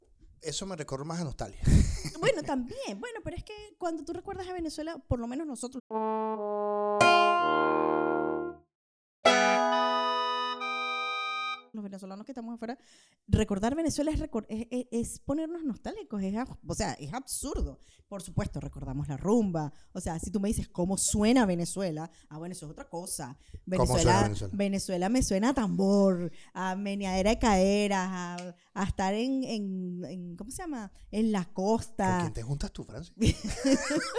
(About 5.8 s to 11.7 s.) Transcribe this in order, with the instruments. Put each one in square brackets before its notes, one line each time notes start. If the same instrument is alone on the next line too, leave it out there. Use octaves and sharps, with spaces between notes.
[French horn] A3
G#3
[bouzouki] F4
[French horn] D#2
[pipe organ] G3 G5 [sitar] B3 G#4 E5
[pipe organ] B5 D#6 A6
G5 D#6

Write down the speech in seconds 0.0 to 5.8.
eso me recuerda más a nostalgia. Bueno, también, bueno, pero es que cuando tú recuerdas a Venezuela, por lo menos nosotros